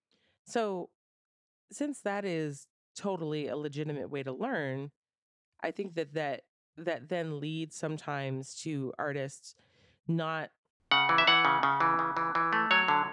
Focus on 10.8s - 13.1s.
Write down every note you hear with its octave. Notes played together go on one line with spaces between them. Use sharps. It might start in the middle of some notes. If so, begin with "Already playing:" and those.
C#3 F#5
E3
E5
E3 F#5
C#3
C#3
E3
C#3
E3
E3
A3
F#3 C#5
D3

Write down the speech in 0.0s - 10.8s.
So since that is totally a legitimate way to learn, I think that that that then leads sometimes to artists not